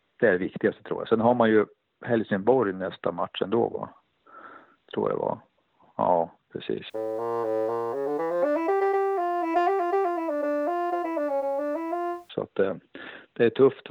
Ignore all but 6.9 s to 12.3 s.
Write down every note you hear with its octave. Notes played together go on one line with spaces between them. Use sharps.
A2
A#2
A2
A#2
C#3
D3
E3
F3
D4
E4
G4
G4
G4
F4
E4
F4
G4
F4
G4
F4
E4
D4
D4
F4
F4
E4
D4
C#4
C#4
D4
E4
F4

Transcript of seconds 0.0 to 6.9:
Det är det viktigaste tror jag. Sen har man ju Helsingborg nästa match ändå va? Tror jag var. Ja, precis.